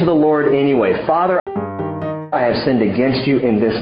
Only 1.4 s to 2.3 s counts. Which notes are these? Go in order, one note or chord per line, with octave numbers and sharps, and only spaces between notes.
G4
G2 G#4
D#3 G4
D#3 D#4